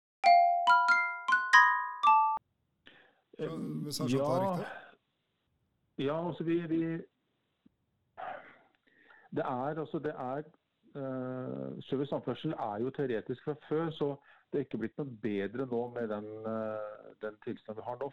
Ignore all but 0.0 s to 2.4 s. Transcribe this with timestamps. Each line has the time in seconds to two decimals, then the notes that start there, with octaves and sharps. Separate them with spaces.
0.24 F5 G5
0.67 B5 F6
0.88 F6 C7
1.28 C6 F#6
1.53 B5 C6 D#6 G#6 A#6
2.03 A5 D6